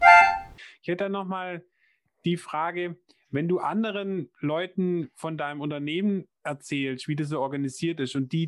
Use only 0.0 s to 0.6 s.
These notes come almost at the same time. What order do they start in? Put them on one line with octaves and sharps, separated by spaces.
F5 G5 A5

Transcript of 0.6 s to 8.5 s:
Ich hätte dann nochmal die Frage, wenn du anderen Leuten von deinem Unternehmen erzählst, wie das so organisiert ist und die